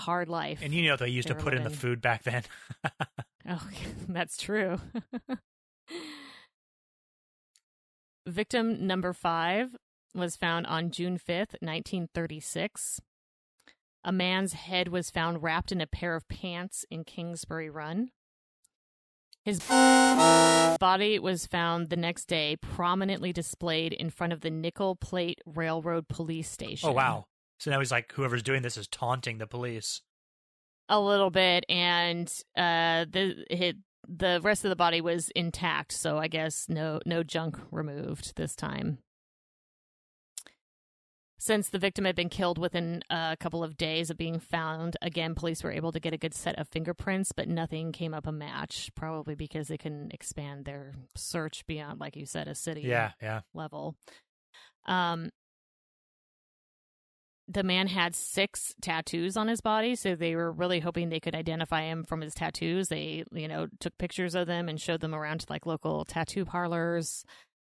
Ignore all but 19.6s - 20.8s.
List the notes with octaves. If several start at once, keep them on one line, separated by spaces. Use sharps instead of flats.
C4 A#4 F#5
E3 A#4 E5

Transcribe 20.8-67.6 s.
body was found the next day, prominently displayed in front of the Nickel Plate Railroad Police Station. oh wow. So now he's like, whoever's doing this is taunting the police. a little bit, and uh, the hit, the rest of the body was intact. So I guess no no junk removed this time. Since the victim had been killed within a couple of days of being found, again, police were able to get a good set of fingerprints, but nothing came up a match, probably because they couldn't expand their search beyond, like you said, a city Yeah, yeah. level. Um, the man had six tattoos on his body, so they were really hoping they could identify him from his tattoos. They, you know, took pictures of them and showed them around to like local tattoo parlors,